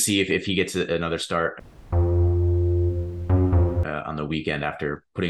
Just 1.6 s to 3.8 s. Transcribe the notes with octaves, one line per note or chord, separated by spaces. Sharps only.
F2
F#2
F2